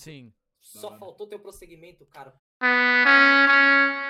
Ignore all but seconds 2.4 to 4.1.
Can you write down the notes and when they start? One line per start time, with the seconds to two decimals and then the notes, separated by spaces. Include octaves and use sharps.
2.63 B3
3.05 C#4
3.47 C#4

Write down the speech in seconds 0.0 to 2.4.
Sim. Só hora. faltou ter o prosseguimento, cara.